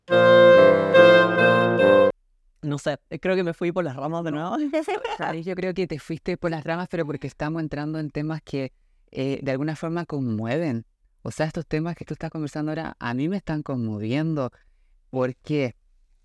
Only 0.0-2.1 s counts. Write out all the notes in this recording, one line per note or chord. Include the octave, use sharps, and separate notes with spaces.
A#2 F3 C5
G2 E3
A2 F3 C5
A#2 F3 C5
G2 C5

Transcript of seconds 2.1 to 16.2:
no sé, creo que me fui por las ramas de nuevo. yo creo que te fuiste por las ramas, pero porque estamos entrando en temas que eh, de alguna forma conmueven. O sea, estos temas que tú estás conversando ahora a mí me están conmoviendo. ¿Por qué?